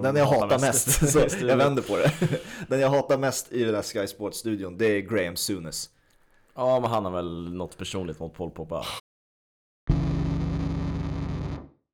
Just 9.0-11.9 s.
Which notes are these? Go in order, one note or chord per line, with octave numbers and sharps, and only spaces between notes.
G1 C#2 C#3 E3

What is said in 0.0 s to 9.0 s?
den jag hatar mest så jag vänder på det. Den jag hatar mest i den där Sky Sports-studion, det är Graham Souness. Ja, men han har väl något personligt mot Paul Pogba.